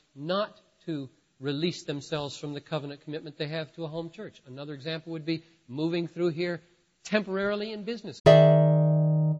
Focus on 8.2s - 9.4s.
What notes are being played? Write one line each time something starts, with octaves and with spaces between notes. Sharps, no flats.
D#3 G#4 D5 E5